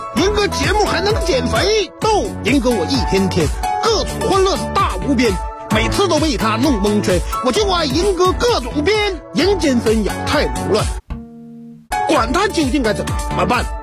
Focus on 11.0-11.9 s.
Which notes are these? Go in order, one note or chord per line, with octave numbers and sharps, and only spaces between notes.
D#3 A#3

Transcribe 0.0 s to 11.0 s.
银哥节目还能减肥？逗银哥我一天天各种欢乐是大无边。每次都被他弄蒙圈，我就爱银哥各种编，人间纷扰太无乱，